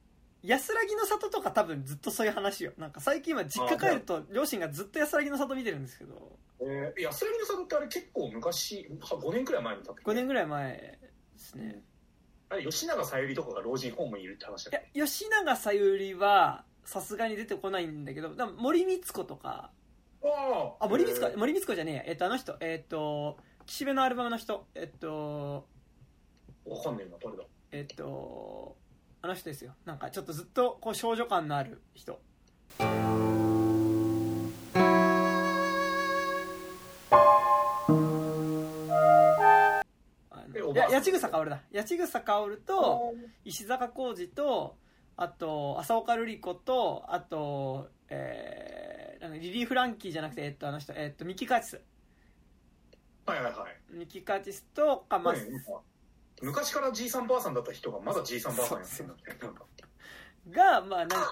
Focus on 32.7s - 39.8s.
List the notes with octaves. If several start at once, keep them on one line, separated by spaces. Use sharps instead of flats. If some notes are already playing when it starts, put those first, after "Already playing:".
F2 A2 G4
F#3 E4 C#5
D5 G#5 C6
D#3
D#5 F5
G#4 G5 A5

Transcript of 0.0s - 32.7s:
安らぎの里とか多分ずっとそういう話よ。なんか最近は実家帰ると両親がずっと安らぎの里見てるんですけど、えー、安らぎの里ってあれ結構昔、は5年くらい前に建って5年ぐらい前ですね。あれ、吉永小百合とかが老人ホームにいるって話いやだっけ、吉永小百合はさすがに出てこないんだけど、森光子とか、ああ、森光子、えー森光子じゃねえや。えっと、あの人、えっと、岸辺のアルバムの人、えっと、わかんねえな、誰だ？えっと、あの人ですよ。なんかちょっとずっとこう少女感のある人。